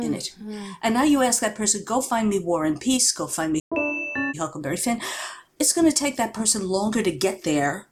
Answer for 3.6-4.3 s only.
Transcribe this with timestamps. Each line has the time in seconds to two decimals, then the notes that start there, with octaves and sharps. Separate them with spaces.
3.71 E4
3.76 D4 E7
4.15 C#4 A6